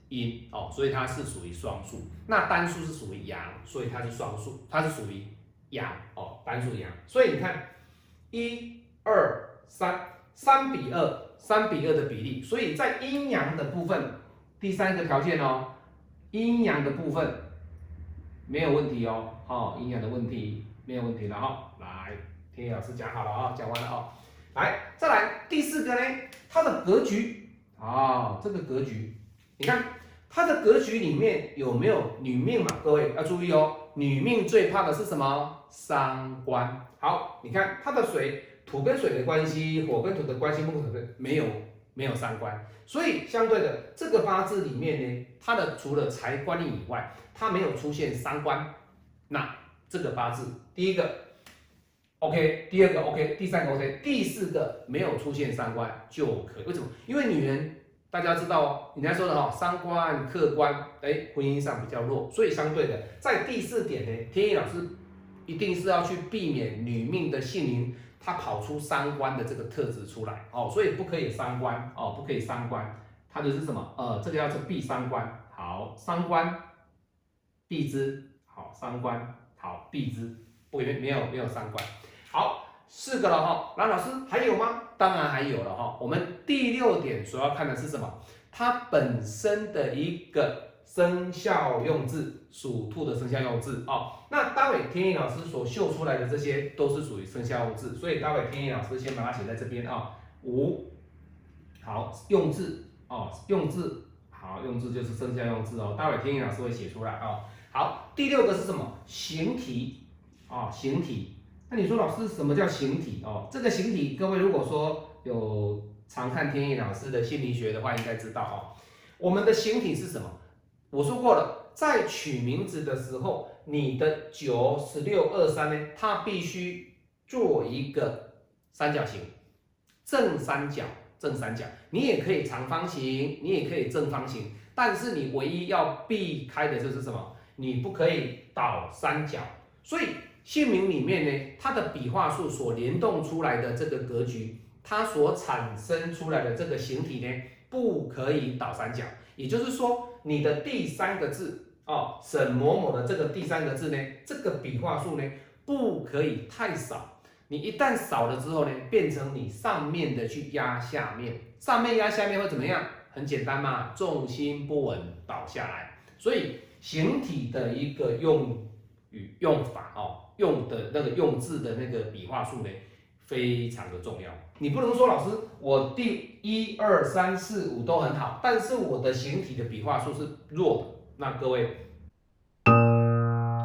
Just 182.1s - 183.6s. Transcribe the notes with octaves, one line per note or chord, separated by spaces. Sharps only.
A#2 D#6 E7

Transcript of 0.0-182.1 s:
阴哦，所以它是属于双数。那单数是属于阳，所以它是双数，它是属于。阳哦，单数阳，所以你看，一、二、三，三比二，三比二的比例，所以在阴阳的部分，第三个条件哦，阴阳的部分没有问题哦，好，阴阳的问题没有问题了哈，来，天野老师讲好了啊，讲完了啊，来，再来第四个呢，它的格局啊，这个格局，你看它的格局里面有没有女命嘛？各位要注意哦。女命最怕的是什么？伤官。好，你看它的水，土跟水的关系，火跟土的关系，木土的没有没有伤官，所以相对的这个八字里面呢，它的除了财官以外，它没有出现伤官。那这个八字，第一个 OK，第二个 OK，第三个 OK，第四个没有出现伤官就可以。为什么？因为女人。大家知道哦，你才说的哈，三官客观，哎，婚姻上比较弱，所以相对的，在第四点呢，天意老师一定是要去避免女命的姓名，她跑出三官的这个特质出来哦，所以不可以三官哦，不可以三官，它的是什么？呃，这个要是避三官，好，三官避之，好，三官好避之，不没没有没有三官，好。四个了哈，蓝老师还有吗？当然还有了哈。我们第六点主要看的是什么？它本身的一个生肖用字，属兔的生肖用字哦。那待会天意老师所秀出来的这些都是属于生肖用字，所以待会天意老师先把它写在这边啊。五，好，用字哦，用字好，用字就是生肖用字哦。待会天意老师会写出来啊。好，第六个是什么？形体啊，形体。那你说老师什么叫形体哦？这个形体，各位如果说有常看天意老师的心理学的话，应该知道哦。我们的形体是什么？我说过了，在取名字的时候，你的九十六二三呢，它必须做一个三角形，正三角，正三角。你也可以长方形，你也可以正方形，但是你唯一要避开的就是什么？你不可以倒三角，所以。姓名里面呢，它的笔画数所联动出来的这个格局，它所产生出来的这个形体呢，不可以倒三角。也就是说，你的第三个字哦，沈某某的这个第三个字呢，这个笔画数呢，不可以太少。你一旦少了之后呢，变成你上面的去压下面，上面压下面会怎么样？很简单嘛，重心不稳倒下来。所以形体的一个用语用法哦。用的那个用字的那个笔画数呢，非常的重要。你不能说老师，我第一二三四五都很好，但是我的形体的笔画数是弱的，那各位